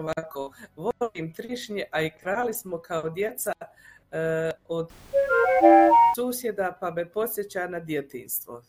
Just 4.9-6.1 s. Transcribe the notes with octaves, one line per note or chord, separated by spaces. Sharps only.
C#5
A#4 C5 F6
C5 F#5
E4 D5 F5 G5
F#5 A#5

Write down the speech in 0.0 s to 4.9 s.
ovako, volim trišnje, a i krali smo kao djeca, e, od